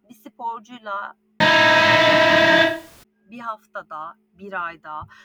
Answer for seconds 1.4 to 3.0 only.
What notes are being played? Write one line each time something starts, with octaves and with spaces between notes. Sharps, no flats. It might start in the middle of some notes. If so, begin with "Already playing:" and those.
D#4 E4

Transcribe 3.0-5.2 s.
bir haftada, bir ayda